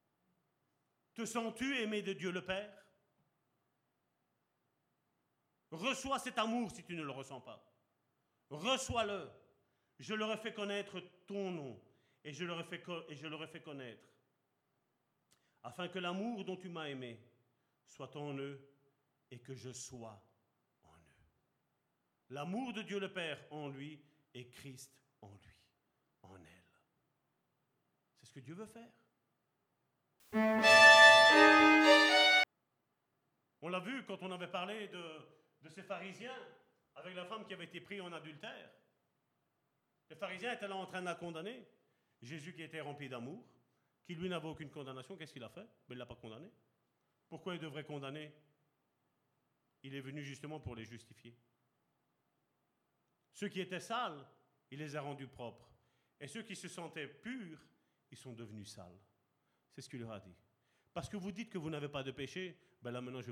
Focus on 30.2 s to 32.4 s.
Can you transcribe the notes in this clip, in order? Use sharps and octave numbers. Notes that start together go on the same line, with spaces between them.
A3
D5 E5 A5 A6
D#4 G#4
D5 A#5
F#5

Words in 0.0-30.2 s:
Te sens-tu aimé de Dieu le Père? Reçois cet amour si tu ne le ressens pas. Reçois-le. Je leur ai fait connaître ton nom et je leur ai fait, connaître, afin que l'amour dont tu m'as aimé soit en eux et que je sois en eux. L'amour de Dieu le Père en lui et Christ en lui, en elle. C'est ce que Dieu veut faire.